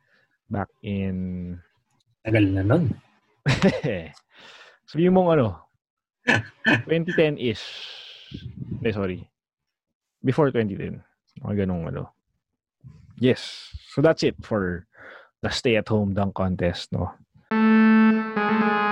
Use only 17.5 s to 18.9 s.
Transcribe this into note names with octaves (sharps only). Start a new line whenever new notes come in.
A3
G#3
A3
G#3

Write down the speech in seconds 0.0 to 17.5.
Back in... Tagal na nun. Sabihin mong ano, 2010-ish. Hindi, sorry. Before 2010. Mga ganong ano. Yes. So that's it for the stay-at-home dunk contest, no?